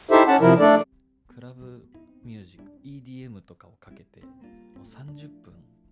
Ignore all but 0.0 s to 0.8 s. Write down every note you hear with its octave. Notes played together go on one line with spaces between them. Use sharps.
D#4 E4 G4 A4 C5 E5
C#4 F#5 A5
C3 F3 E4 A#4
A3 D4 A4 D5